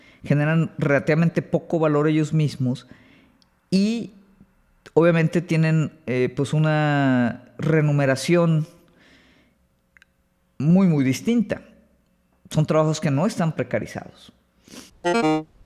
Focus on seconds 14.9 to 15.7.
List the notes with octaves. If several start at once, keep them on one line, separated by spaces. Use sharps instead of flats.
F3
A#3
D#3